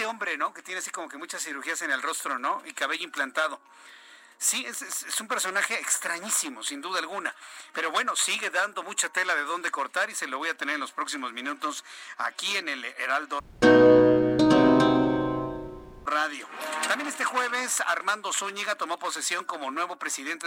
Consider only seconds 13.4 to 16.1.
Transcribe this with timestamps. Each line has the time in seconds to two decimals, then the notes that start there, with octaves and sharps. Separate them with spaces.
13.62 B2 A3 B3 D#4
14.39 D#4
14.50 C3 F#3 B3 C4
14.80 C4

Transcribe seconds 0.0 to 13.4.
hombre, ¿no? Que tiene así como que muchas cirugías en el rostro, ¿no? Y cabello implantado. Sí, es, un personaje extrañísimo, sin duda alguna. Pero bueno, sigue dando mucha tela de dónde cortar y se lo voy a tener en los próximos minutos aquí en el Heraldo